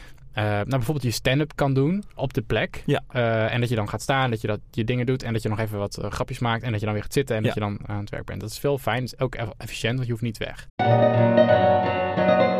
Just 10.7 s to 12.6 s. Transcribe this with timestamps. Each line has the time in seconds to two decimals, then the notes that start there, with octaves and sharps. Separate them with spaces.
10.79 G3 F#5
10.85 A#2
10.91 D#5
11.02 D#5
11.14 A#2 F#3
11.37 D#5
11.48 G2 F#3 F#5
11.83 F#2 F#3
12.17 F#2 F#3 D#5
12.28 D#5
12.40 C5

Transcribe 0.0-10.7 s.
nou, bijvoorbeeld je stand-up kan doen op de plek. Ja. en dat je dan gaat staan, dat je dat, je dingen doet en dat je nog even wat grapjes maakt en dat je dan weer gaat zitten en Ja. dat je dan aan het werk bent. Dat is veel fijn, dat is ook eff- efficiënt, want je hoeft niet weg.